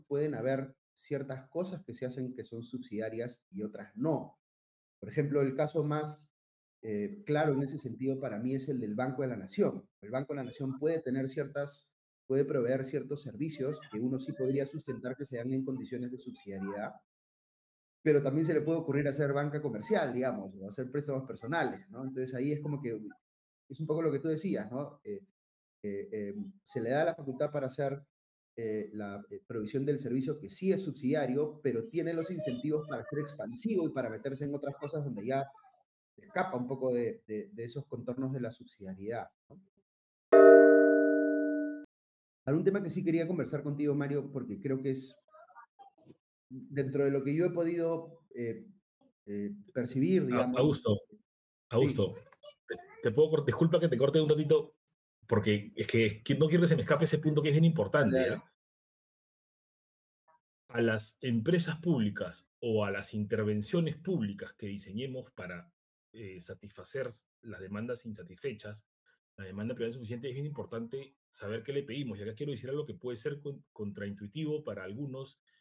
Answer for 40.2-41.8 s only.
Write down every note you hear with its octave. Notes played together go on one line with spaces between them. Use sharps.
D4 G4 A#4 D#5 E5 F#6